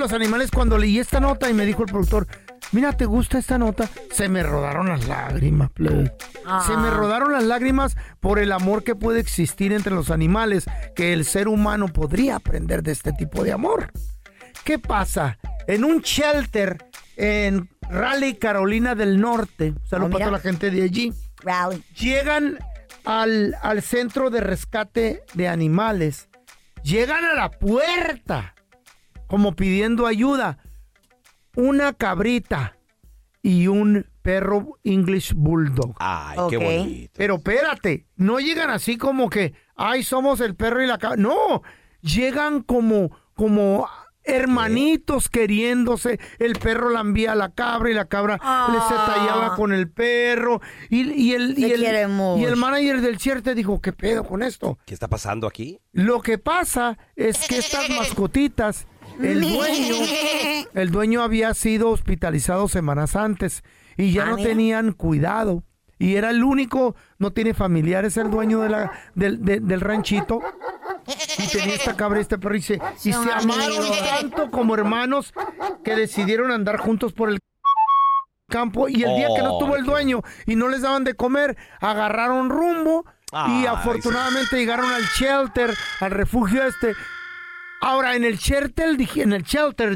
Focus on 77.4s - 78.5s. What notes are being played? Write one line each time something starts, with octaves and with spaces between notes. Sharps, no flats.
C#6
A5
C#6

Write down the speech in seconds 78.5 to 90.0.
campo. Y el día que no Oh, estuvo el qué- dueño y no les daban de comer, agarraron rumbo y afortunadamente llegaron al shelter, al refugio este. Ahora, en el shelter, en el shelter